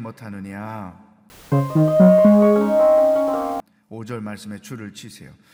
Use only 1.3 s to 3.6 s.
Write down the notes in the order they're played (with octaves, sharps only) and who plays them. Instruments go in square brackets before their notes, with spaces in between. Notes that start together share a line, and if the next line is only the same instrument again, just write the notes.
[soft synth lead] C#3 [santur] C5
[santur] D#5
[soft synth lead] D#3
[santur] D#5
[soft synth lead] F#3
[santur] C#5
C5
[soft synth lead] G#3 [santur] C#5
[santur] C#5
C#4
D#4
C4
C#4
C#4
C4
A#3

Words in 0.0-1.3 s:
못하느냐.